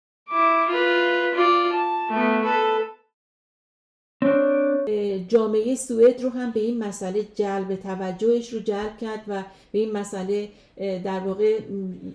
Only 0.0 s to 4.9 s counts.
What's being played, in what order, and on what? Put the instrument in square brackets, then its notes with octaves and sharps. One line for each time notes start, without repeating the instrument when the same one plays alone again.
[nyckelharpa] E4 D6
F4 B4
F4 D5
A5
A3 B3
A4 B4
[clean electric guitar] C4 D4 [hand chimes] C#5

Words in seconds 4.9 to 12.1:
جامعه سوئد رو هم به این مسئله جلب توجهش رو جلب کرد و به این مسئله در واقع